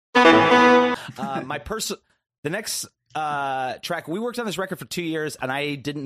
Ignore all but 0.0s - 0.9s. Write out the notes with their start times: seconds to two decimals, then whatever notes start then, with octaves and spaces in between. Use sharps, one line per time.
0.15 B3
0.24 E3
0.33 A2
0.41 E3
0.50 B3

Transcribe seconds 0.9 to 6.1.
uh, my personal. The next uh, track we worked on this record for two years, and I didn't